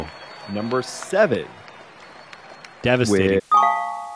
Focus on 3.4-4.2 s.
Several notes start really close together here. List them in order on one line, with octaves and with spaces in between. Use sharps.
D#6 G#5 C#6 A5 F5